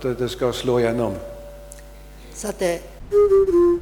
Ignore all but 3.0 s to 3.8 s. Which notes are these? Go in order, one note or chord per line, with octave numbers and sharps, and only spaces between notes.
G#4
G4
G4
F4